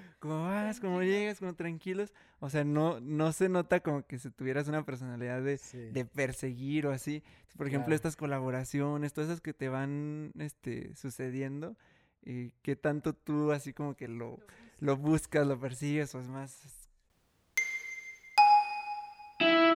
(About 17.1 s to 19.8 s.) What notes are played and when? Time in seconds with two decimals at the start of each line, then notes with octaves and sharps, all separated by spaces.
17.57 C7
18.38 G#5
19.41 E4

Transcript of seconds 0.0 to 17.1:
como vas, como llegas, como tranquilos. O sea, no, no se nota como que si tuvieras una personalidad de, de perseguir o así. Por ejemplo, estas colaboraciones, todas esas que te van, este, sucediendo. ¿Y qué tanto tú así como que lo, lo buscas, lo persigues o es más,